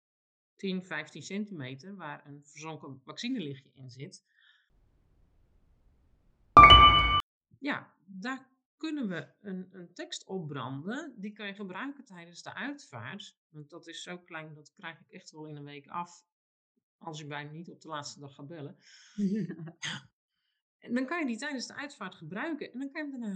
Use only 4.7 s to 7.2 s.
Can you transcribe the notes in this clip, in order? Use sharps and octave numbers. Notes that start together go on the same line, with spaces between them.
D6
C#7
F#7